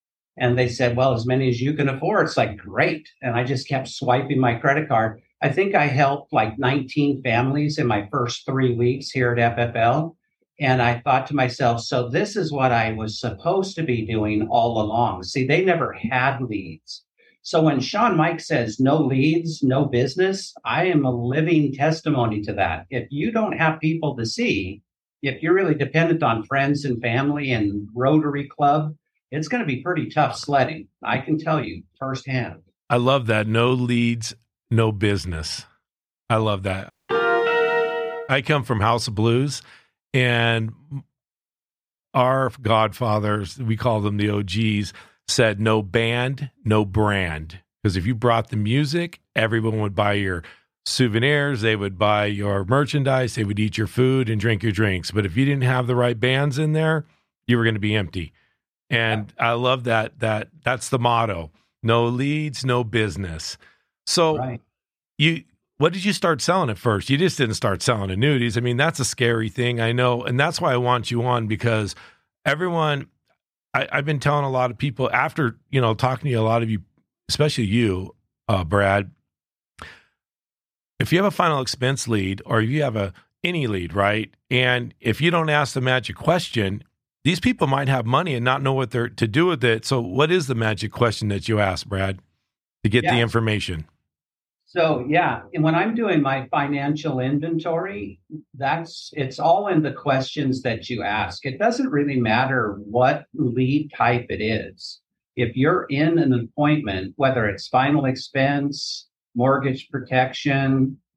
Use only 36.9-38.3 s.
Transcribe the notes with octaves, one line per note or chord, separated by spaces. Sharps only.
F4 G4 A#4
E5 F#5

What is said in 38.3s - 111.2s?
I come from House of Blues, and our godfathers, we call them the OGs, said no band, no brand. Because if you brought the music, everyone would buy your souvenirs, they would buy your merchandise, they would eat your food and drink your drinks. But if you didn't have the right bands in there, you were going to be empty. And yeah. I love that that that's the motto. No leads, no business. So right. you what did you start selling at first? You just didn't start selling annuities. I mean, that's a scary thing. I know. And that's why I want you on because everyone I, have been telling a lot of people after, you know, talking to you, a lot of you, especially you, uh, Brad, if you have a final expense lead or if you have a any lead, right? And if you don't ask the magic question, these people might have money and not know what they're to do with it. So what is the magic question that you ask, Brad, to get yeah. the information? So yeah, and when I'm doing my financial inventory, that's it's all in the questions that you ask. It doesn't really matter what lead type it is. If you're in an appointment, whether it's final expense, mortgage protection,